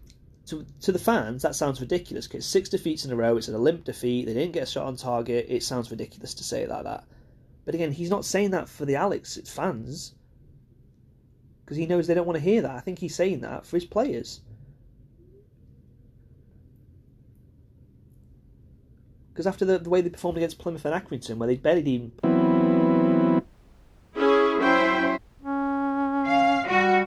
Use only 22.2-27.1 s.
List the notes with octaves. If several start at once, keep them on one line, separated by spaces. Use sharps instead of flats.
E3 F#3 B3 C4 E4
C#4 E4 G#4
F#3 C#4 E4 C5 E5 G5
C#4
F5
G3 F#4